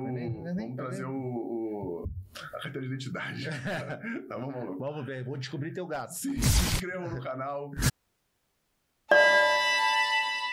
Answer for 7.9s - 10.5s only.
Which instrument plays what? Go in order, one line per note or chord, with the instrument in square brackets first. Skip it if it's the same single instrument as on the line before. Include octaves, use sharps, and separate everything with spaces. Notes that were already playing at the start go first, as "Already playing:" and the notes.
[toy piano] D5 [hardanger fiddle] A5 B5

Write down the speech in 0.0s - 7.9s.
Nem- nem- nem- vamos trazer o, o- a carteira de identidade. tá bom, maluco? Vamos ver, vou descobrir teu gato. Se, se inscrevam no canal,